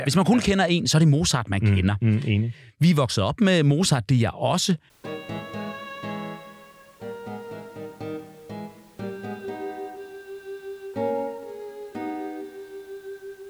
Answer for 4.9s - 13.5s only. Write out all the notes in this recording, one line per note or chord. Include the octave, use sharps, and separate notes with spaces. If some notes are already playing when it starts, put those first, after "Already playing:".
D#3 G3 C#5
E3 G#3
E3 G#3
E3 G#3
G3 A#3 A#4
G#3 B3
E3 G#3
D#3 G3
D#3 G3
E3 G#3
G3 A#3 G4
G#3 B3
B3 D#4
G4
A#3 C#4 A#4
G#4
B3 D#4 G4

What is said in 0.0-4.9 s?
Hvis man kun kender en, så er det Mozart, man mm, kender. Mm, enig. Vi er vokset op med Mozart, det er jeg også.